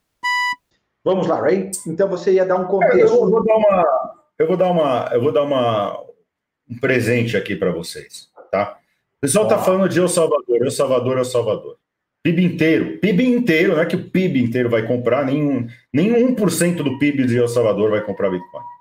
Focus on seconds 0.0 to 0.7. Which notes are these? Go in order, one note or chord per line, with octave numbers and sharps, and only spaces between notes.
B5